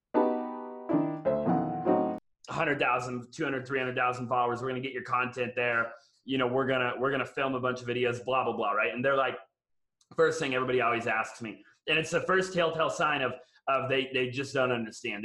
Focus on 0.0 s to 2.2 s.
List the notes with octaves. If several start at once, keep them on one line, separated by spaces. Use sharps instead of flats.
B3 D#4 F#4 G4 B4 A5
D#3 D4 E4
D2 C5 E5
B1 F2 D#3 E3 F#5
A2 F#3 C4 D#4 F#4